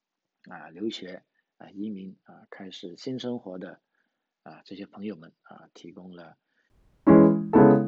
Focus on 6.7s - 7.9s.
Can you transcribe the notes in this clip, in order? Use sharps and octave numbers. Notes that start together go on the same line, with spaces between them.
E3 G#3 C#4 E4
C#3 G#3 B3 E4 A4